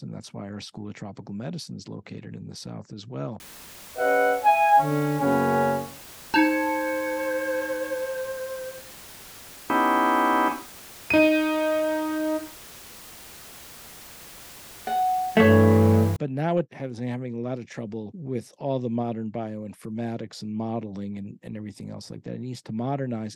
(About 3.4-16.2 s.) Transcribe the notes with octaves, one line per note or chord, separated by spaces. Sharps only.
C#4 G4 B4 D#5 E5 F#5
E5 G#5
D3 C#4
F#2 C#3 A#3 B3 C#4
D#4 C5 A5 G#6 C#7
B3 C#4 D#4 E4 G4
D#4 D#7
F#5
G2 E3 A3 C#5 E5